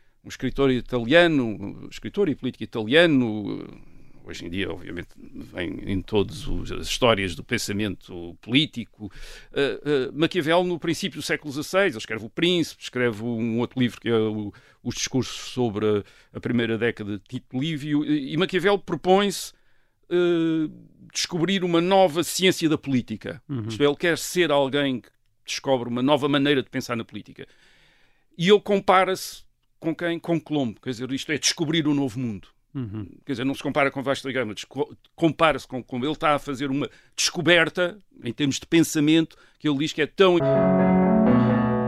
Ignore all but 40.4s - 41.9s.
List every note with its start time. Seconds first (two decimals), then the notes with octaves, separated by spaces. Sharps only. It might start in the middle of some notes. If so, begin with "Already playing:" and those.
Already playing: C#3 E5
40.55 F#3
40.79 F#3
41.02 A3
41.26 B2
41.50 B2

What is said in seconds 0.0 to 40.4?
um escritor italiano, um escritor e político italiano, hoje em dia, obviamente, vem em todas as histórias do pensamento político. Uh, uh, Maquiavel, no princípio do século XVI, escreve O Príncipe, escreve um outro livro que é o, Os Discursos sobre a, a Primeira Década de Tito Livio, e Maquiavel propõe-se uh, descobrir uma nova ciência da política. Uhum. Isto é, ele quer ser alguém que descobre uma nova maneira de pensar na política. E ele compara-se com quem? Com Colombo. Quer dizer, isto é descobrir um novo mundo. Uhum. Quer dizer, não se compara com Vasco da Gama, compara-se com como ele está a fazer uma descoberta em termos de pensamento que ele diz que é tão